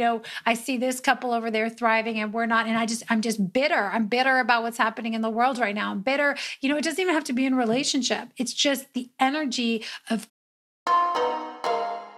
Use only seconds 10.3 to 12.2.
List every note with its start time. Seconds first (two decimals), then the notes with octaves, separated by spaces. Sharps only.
10.87 F4
11.15 B3 D#4
11.64 G#3 A#4 F5